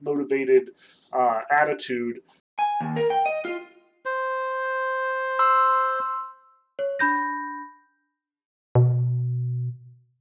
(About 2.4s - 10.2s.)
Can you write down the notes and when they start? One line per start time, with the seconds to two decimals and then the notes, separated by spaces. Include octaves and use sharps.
2.59 G#5
2.81 D#2
2.96 A#4
3.10 G5
3.26 D#5
3.45 F4
4.05 C5
5.39 C6 E6
6.79 C#5
6.99 D4 B5 G6 A#6
8.75 B2